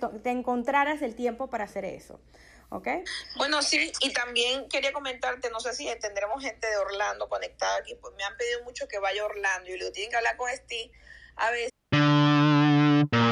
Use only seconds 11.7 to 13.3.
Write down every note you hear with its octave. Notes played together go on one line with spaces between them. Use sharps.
D3
A#2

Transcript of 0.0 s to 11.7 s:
te encontraras el tiempo para hacer eso. ¿Ok? Bueno, sí, y también quería comentarte, no sé si tendremos gente de Orlando conectada aquí, pues me han pedido mucho que vaya a Orlando y le digo, tienen que hablar con Steve a ver